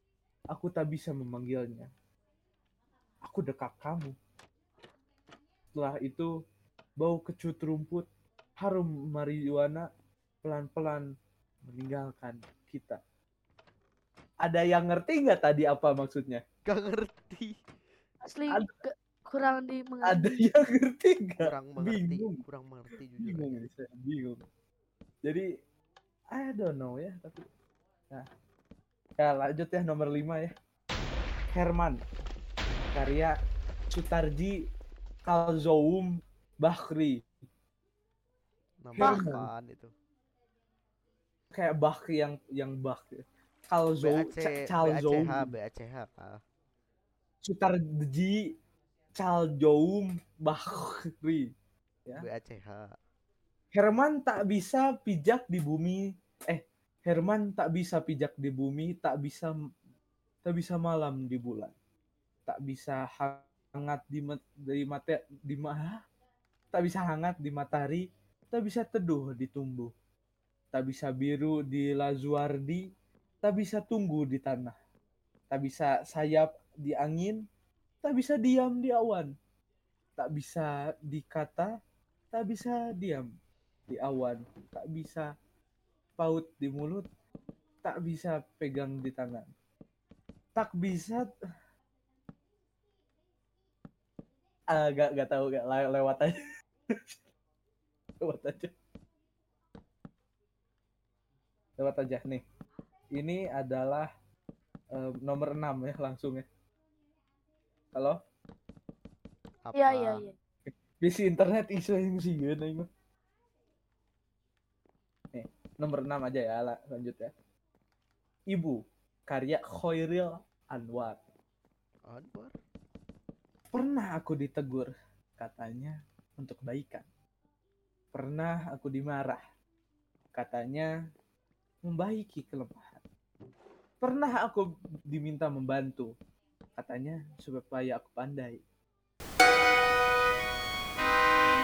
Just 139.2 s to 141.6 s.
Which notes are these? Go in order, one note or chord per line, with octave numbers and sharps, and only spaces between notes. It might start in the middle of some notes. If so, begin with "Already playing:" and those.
B4 D#5 F#5
C#6
C4 D#4 B4